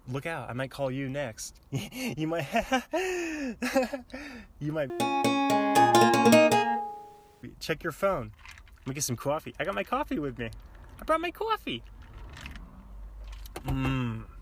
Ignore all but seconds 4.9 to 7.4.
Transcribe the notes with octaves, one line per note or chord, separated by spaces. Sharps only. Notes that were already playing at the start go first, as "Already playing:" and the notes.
Already playing: F4
C#4
C#4
G#3
A#2 G#4
F4
A#3
C#4
A#3
D#4
A#3 G#4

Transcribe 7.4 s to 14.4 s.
be check your phone. Let me get some coffee. I got my coffee with me. I brought my coffee. Mmm.